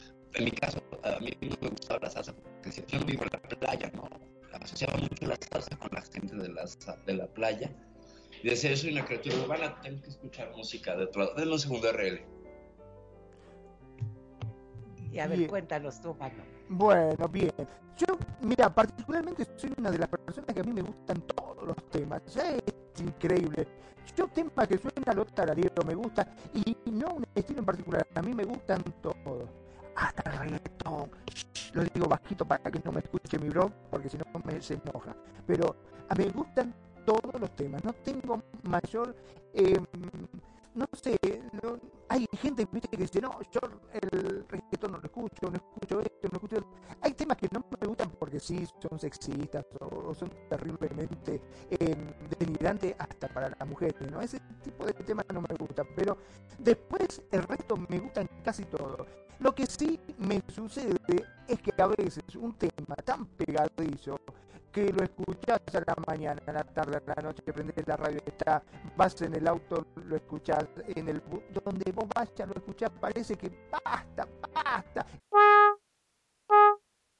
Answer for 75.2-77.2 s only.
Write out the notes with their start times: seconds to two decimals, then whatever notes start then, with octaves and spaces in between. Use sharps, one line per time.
75.34 G#4
76.51 G#4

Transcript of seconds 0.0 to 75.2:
En mi caso, a mí no me gustaba la salsa porque yo no vivo en la playa, ¿no? Asociaba mucho la salsa con la gente de la, de la playa. Y decía, soy una criatura urbana, tengo que escuchar música de otro lado. Denme un segundo, RL. Y a ver, cuéntanos tú, Magno. Bueno, bien. Yo, mira, particularmente soy una de las personas que a mí me gustan todos los temas. Es increíble. Yo tema que suena lo tarareo me gusta y no un estilo en particular. A mí me gustan todos. Hasta el reggaetón. Lo digo bajito para que no me escuche mi bro, porque si no me se enoja. Pero a mí me gustan todos los temas. No tengo mayor... Eh, no sé, no, hay gente que dice, no, yo el reggaetón no lo escucho, no escucho esto, no escucho... Hay temas que no me gustan porque sí, son sexistas o, son terriblemente eh, hasta para las mujeres, ¿no? Ese tipo de temas no me gustan, pero después el resto me gustan casi todo. Lo que sí me sucede es que a veces un tema tan pegadizo que lo escuchás a la mañana, a la tarde, a la noche, prendes la radio, está, vas en el auto, lo escuchás, en el donde vos vayas, lo escuchás, parece que basta, basta,